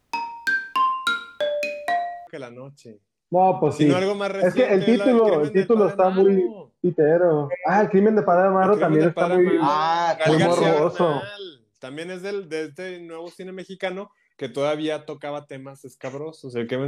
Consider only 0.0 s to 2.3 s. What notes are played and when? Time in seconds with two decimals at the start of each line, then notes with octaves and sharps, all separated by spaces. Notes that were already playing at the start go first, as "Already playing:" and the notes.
0.13 A#5
0.47 G6
0.76 C6
1.07 F6
1.40 D5
1.63 D#7
1.88 F5